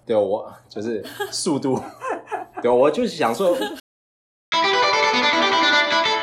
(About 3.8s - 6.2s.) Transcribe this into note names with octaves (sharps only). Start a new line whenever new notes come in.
E4
G4
B4
D5
A4
A4
B3
D4
E4
G4
E4
D4
D4
E4
A4